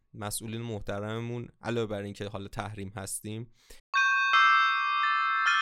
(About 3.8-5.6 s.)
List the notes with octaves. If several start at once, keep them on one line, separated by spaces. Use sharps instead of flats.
C#6 G6 D#7
C#6 D6 E6 G6 C7 D#7
A6
E6 F6 A6 D#7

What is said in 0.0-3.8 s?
مسئولین محترممون علاوه بر اینکه حالا تحریم هستیم